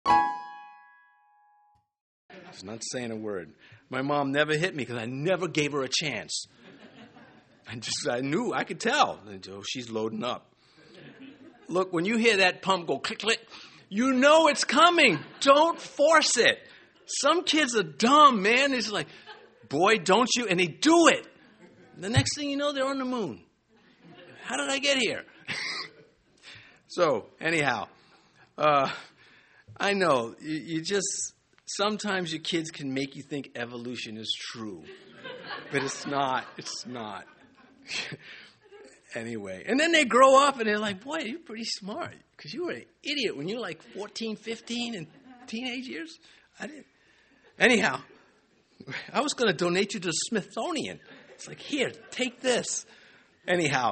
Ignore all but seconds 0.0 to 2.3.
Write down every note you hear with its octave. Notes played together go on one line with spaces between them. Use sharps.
G#5 B5 C#6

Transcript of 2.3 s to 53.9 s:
I was not saying a word. My mom never hit me because I never gave her a chance. I just, I knew, I could tell. Oh, she's loading up. Look, when you hear that pump go click, click, you know it's coming. Don't force it. Some kids are dumb, man. It's like, boy, don't you? And they do it. The next thing you know, they're on the moon. How did I get here? So, anyhow, uh, I know you, you just sometimes your kids can make you think evolution is true, but it's not. It's not. anyway, and then they grow up and they're like, boy, you're pretty smart because you were an idiot when you were like 14, 15, and teenage years. I didn't. Anyhow, I was going to donate you to the Smithsonian. It's like, here, take this. Anyhow,